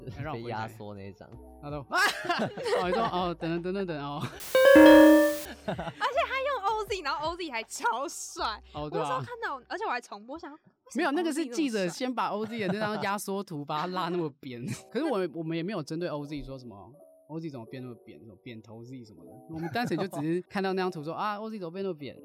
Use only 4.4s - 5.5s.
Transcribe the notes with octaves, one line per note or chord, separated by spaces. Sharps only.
C5
C#5
D#4
D5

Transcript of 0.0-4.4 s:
被压缩那一张。纳豆啊！哦，你说哦，等等等等等哦。